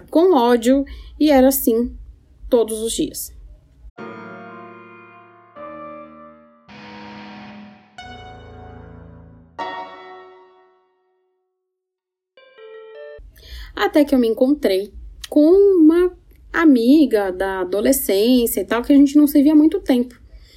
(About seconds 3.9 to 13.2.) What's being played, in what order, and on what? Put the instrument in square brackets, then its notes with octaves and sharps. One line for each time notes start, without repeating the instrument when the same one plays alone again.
[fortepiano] A2 F#3 A#3 [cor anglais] F5
[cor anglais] F4
[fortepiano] D#2 [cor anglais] D5
[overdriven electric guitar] G#2 B3
[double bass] A1 E2 [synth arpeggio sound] F#5
[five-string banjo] F#4 E5 A#5
[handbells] C5
A4
A4
D5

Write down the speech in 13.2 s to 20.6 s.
Até que eu me encontrei com uma amiga da adolescência e tal, que a gente não se via há muito tempo.